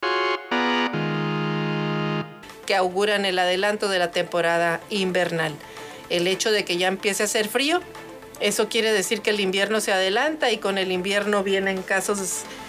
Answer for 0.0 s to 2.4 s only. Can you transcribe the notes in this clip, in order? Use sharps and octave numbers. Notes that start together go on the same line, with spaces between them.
F4 F#4 G#4 C#5 C6
B3 F4 G#4 D5 F#5 A#5
D#3 G#3 F4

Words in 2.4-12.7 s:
que auguran el adelanto de la temporada invernal. El hecho de que ya empiece a hacer frío, eso quiere decir que el invierno se adelanta y con el invierno vienen casos